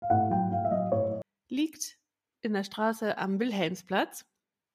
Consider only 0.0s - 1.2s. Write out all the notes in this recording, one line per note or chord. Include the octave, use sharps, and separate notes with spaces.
F5
A2 F#5
F#3 G5
A2 F5
E5
F#3 D#5
A2 C#5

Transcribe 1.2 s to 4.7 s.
liegt in der Straße am Wilhelmsplatz.